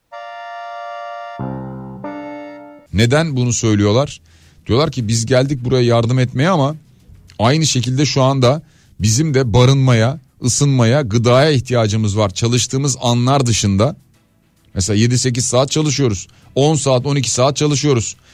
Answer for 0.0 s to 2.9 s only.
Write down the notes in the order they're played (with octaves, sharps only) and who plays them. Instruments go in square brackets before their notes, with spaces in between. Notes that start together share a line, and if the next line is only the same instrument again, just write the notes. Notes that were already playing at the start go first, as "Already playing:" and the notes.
[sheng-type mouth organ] D5 F5 A#5
[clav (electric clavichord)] C2 C4
[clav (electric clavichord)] D4 [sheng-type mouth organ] A4 F5 A#5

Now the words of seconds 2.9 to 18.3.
Neden bunu söylüyorlar? Diyorlar ki biz geldik buraya yardım etmeye ama aynı şekilde şu anda bizim de barınmaya, ısınmaya, gıdaya ihtiyacımız var. Çalıştığımız anlar dışında mesela 7-8 saat çalışıyoruz. 10 saat 12 saat çalışıyoruz.